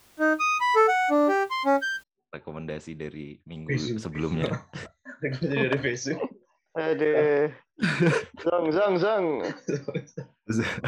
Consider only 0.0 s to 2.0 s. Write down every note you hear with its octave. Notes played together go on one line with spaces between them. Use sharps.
D#4
D#6
B5
A4
F#5
D4
G4
C6
C#4
G6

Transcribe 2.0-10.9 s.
rekomendasi dari minggu Besu. sebelumnya dari Besu. Aduh. Zong, zong, zong.